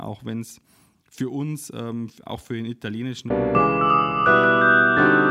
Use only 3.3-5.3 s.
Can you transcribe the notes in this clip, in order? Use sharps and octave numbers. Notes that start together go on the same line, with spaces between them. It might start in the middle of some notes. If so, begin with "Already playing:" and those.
Already playing: C2 B2 G3 A#3 D4
C#3 E3 G#3 D6
E6
D#6
B2 G3 B3 E4 F#6
F#6
G6
D3 G3 C4 D#4 F#4 A6